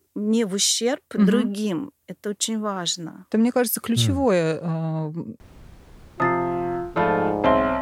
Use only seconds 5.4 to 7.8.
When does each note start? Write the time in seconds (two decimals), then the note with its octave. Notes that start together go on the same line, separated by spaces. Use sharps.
6.20 C3 F3 F4 D#6 A6 C7
6.96 G#2 F3 A3 F4 D5 A5 B5
7.44 B1 C4 C#5 E5 C6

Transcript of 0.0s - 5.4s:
не в ущерб угу. другим. Это очень важно. Это, мне кажется, ключевое mm.